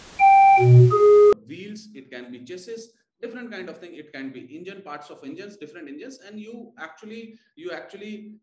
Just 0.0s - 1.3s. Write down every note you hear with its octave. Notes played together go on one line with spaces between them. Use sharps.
G5
B2
G#4